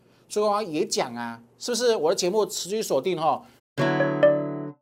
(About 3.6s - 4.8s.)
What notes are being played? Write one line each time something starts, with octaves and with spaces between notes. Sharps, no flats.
D3 F#3 B3 E4
C#5
D5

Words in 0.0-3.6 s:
出光光也讲啊，是不是？我的节目持续锁定哈，